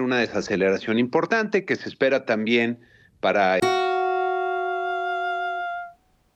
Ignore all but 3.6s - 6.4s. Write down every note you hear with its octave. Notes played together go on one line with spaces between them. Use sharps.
F#4 F5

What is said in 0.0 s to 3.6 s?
una desaceleración importante que se espera también para